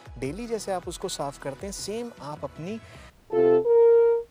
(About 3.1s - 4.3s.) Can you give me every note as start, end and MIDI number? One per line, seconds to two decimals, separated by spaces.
3.31 3.57 48
3.31 3.57 65
3.31 3.57 69
3.65 4.17 70